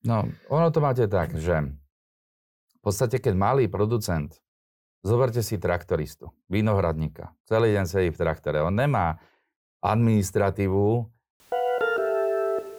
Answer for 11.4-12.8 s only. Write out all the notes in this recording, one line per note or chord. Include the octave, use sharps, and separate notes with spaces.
B4 F5 F#5
A4 A#4 F5 A5 F6
G4 A4 E5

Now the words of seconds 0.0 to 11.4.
No, ono to máte tak, že v podstate, keď malý producent, zoberte si traktoristu, vinohradníka, celý deň sedí v traktore, on nemá administratívu,